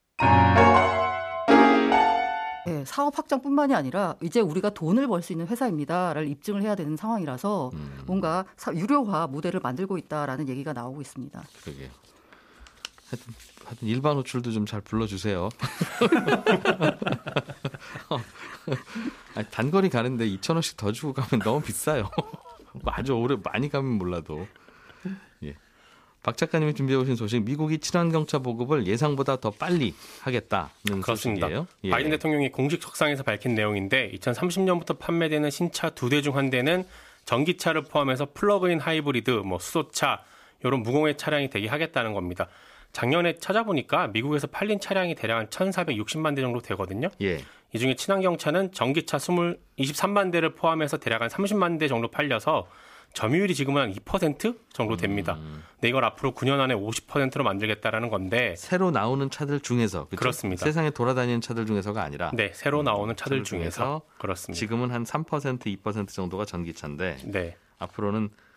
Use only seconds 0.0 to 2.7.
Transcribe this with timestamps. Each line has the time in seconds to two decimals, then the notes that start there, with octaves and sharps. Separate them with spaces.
0.19 F#2 A#2 A#5 D#7
0.56 A#3 F#4 C#5 G#5
0.74 E5 F#5 C6
1.48 A#3 C#4 E4 G4 G#4
1.90 F5 F#5 A5